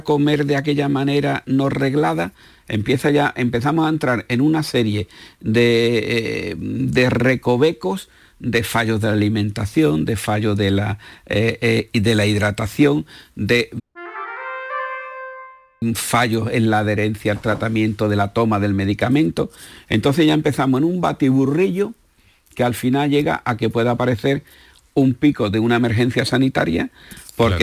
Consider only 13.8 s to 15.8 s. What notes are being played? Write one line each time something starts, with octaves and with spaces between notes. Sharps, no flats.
F4
A4
G4
A#4
C5
D5
C5